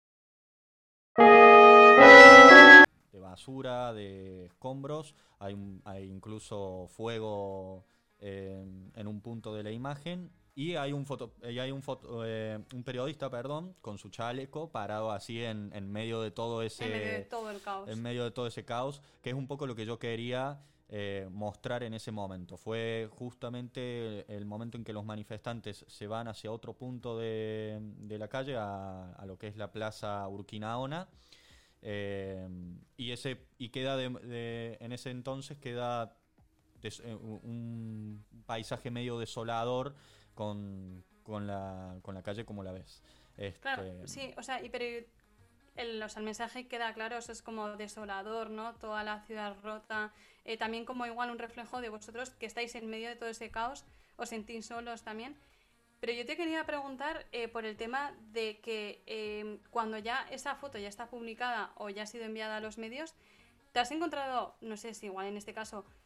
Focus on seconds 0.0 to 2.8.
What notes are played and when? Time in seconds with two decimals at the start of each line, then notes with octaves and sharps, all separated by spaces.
1.18 A#3 G#4 D#5
1.98 C4 C#4 B4 E5
2.49 D4 F#4 G#6 B6